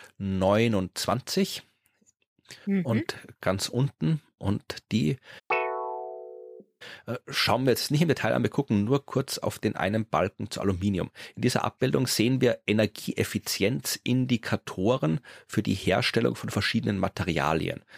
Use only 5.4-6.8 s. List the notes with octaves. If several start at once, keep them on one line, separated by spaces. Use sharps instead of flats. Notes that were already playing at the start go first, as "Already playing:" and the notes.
F#4 A4 B4 E5